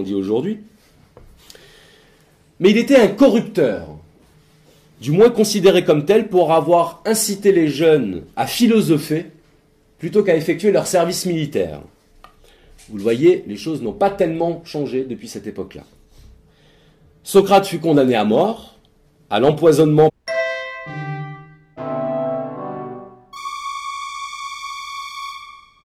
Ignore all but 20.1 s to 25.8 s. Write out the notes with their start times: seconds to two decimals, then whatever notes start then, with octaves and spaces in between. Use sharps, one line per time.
20.28 C5 E5 B6
20.86 D3 D#3 G4
21.77 B2 D3 C4 E5
22.56 G3 F#4
23.33 C#6 D6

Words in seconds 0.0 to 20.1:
dit aujourd'hui, mais il était un corrupteur, du moins considéré comme tel pour avoir incité les jeunes à philosopher plutôt qu'à effectuer leur service militaire. Vous le voyez, les choses n'ont pas tellement changé depuis cette époque-là. Socrate fut condamné à mort, à l'empoisonnement